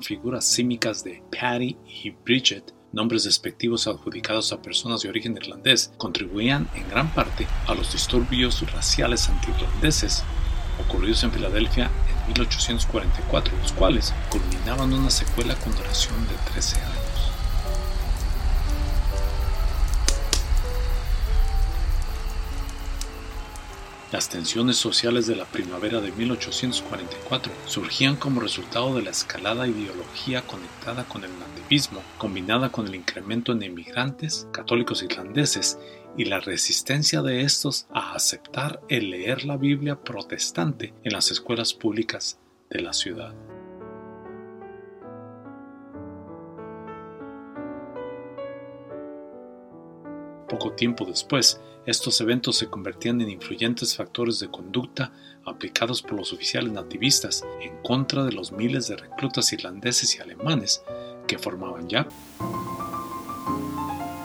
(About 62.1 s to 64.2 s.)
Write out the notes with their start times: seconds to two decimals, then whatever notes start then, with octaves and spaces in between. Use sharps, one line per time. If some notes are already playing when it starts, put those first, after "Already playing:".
Already playing: D2 D3 A5
62.40 B1 A2 F3 C6
62.53 C6
62.67 C6
62.80 D6
62.93 D6
63.11 C6
63.29 D6
63.46 F2 D3 G#3 C6
63.78 A5
63.89 G#5
64.00 F5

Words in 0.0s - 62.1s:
figuras símicas de Patty y Bridget, nombres despectivos adjudicados a personas de origen irlandés, contribuían en gran parte a los disturbios raciales anti-irlandeses ocurridos en Filadelfia en 1844, los cuales culminaban una secuela con duración de 13 años. Las tensiones sociales de la primavera de 1844 surgían como resultado de la escalada ideología conectada con el nativismo, combinada con el incremento en inmigrantes católicos irlandeses y la resistencia de estos a aceptar el leer la Biblia protestante en las escuelas públicas de la ciudad. Tiempo después, estos eventos se convertían en influyentes factores de conducta aplicados por los oficiales nativistas en contra de los miles de reclutas irlandeses y alemanes que formaban ya